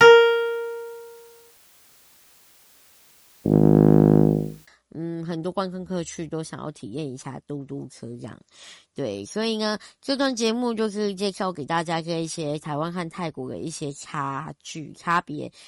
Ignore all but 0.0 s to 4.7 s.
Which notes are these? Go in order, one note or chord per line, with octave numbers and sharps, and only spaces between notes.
A#4
G#1